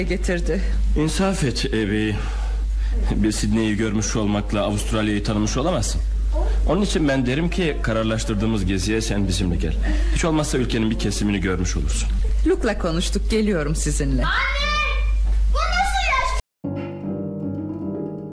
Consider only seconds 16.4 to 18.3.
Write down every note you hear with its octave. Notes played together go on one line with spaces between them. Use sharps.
G1 C#4
G2 D#3
G1 C#4
D#4
E4
G2 D#3
G#4